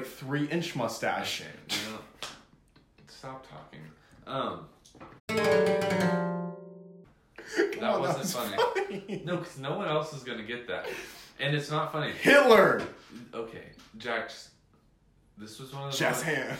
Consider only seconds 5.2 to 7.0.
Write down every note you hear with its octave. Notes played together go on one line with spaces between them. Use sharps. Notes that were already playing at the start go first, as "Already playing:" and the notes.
A3
G#3
G3
F#3
G3
G3
F#3
F3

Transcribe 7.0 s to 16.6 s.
that on, wasn't was funny. funny. No, because no one else is gonna get that, and it's not funny. Hitler. Okay, Jax. This was one of the Jazz moments- hands.